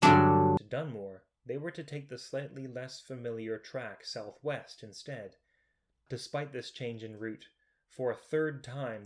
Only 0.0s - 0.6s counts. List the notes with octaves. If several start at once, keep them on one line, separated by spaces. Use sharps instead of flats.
G2 D3 F#3 D4